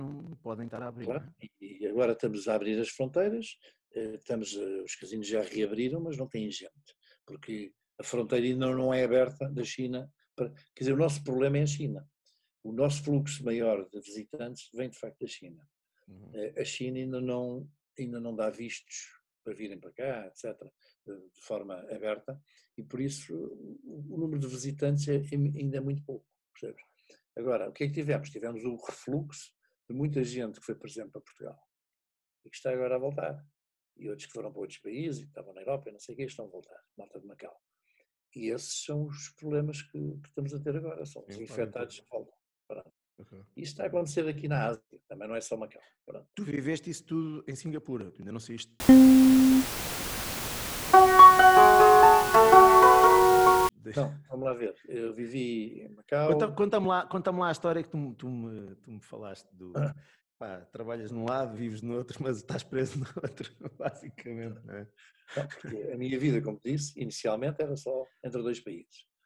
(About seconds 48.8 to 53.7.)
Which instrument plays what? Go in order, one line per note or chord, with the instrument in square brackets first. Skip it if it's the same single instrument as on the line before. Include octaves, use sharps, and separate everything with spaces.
[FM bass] C4
[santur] F#4
C#6
F#5
G#3
G#3
A5
A3
F#4
B4
A#4
C#6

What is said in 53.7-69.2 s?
De... Não, vamos lá ver. Eu vivi em Macau. Conta-me conta lá, conta lá a história que tu, tu, me, tu me falaste do. Pá, trabalhas num lado, vives no outro, mas estás preso no outro, basicamente, não é? Não, porque a minha vida, como disse, inicialmente era só entre dois países.